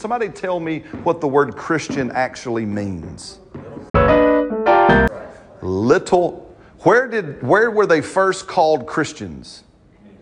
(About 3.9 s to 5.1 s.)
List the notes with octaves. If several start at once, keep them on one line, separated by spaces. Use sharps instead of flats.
F#1 B4 C#5 E6
D4 B4 D#5
A3
F4 G4 D5 G5 A5 A#5
C2 A#3 G6 A6